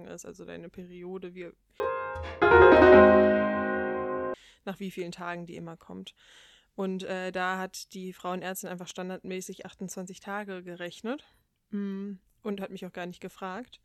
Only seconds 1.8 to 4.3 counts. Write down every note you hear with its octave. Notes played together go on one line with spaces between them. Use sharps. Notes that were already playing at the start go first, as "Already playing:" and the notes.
Already playing: G#4 A#4 C5
F4 G#4
F#4 A#4
G#4 C5
C4 D#4
D#4 F#4
G#3 C4
F#4